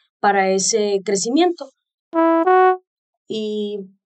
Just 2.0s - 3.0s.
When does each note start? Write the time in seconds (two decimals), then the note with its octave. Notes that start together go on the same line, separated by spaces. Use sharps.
2.15 E4
2.46 F#4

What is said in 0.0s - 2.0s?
para ese crecimiento.